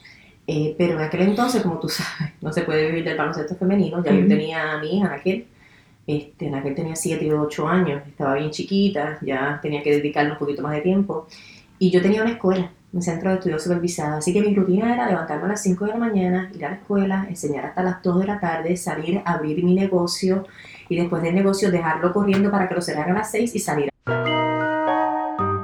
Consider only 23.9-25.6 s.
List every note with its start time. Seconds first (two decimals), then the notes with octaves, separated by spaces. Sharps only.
24.07 B2 A#4 E5 F6
24.25 D#4 D#6 C7 F#7
24.61 F#6
24.87 C#5 F#5 A5
25.39 G2 G3 D#6